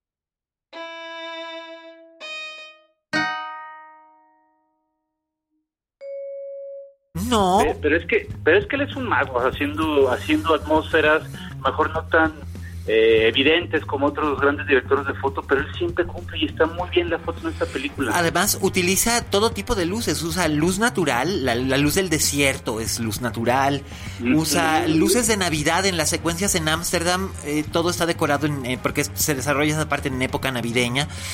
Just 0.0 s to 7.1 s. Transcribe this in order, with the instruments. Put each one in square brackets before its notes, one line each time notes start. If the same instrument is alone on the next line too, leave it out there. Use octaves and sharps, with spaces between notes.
[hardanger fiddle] E4
D#5
[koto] D#4 F#5
[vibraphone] C#5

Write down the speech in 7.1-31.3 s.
No. pero es que, pero es que él es un mago haciendo, haciendo atmósferas, mejor no tan eh, evidentes como otros grandes directores de foto, pero él siempre cumple y está muy bien la foto en esta película. Además, utiliza todo tipo de luces, usa luz natural, la, luz del desierto es luz natural, usa luces de Navidad en las secuencias en Ámsterdam, eh, todo está decorado en, eh, porque se desarrolla esa parte en época navideña,